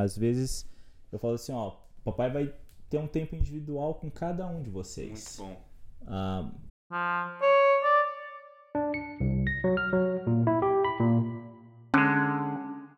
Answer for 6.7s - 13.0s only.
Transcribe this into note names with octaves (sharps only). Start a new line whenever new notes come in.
F3
C#5
D5
D4
C#7
C2
A#6
F#3
F6
F#3
A#2
E4
G4
B5
A#2
D3 G#3 C#4